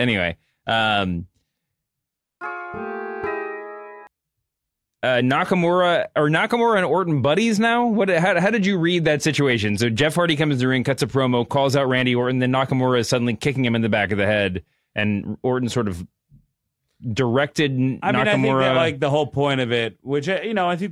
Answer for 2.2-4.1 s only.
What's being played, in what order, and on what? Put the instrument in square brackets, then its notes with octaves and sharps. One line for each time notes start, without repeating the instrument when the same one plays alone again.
[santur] F4 G#4 C#5
[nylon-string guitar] A3 A#3 [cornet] G4
[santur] E4 D#5 [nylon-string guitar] G#4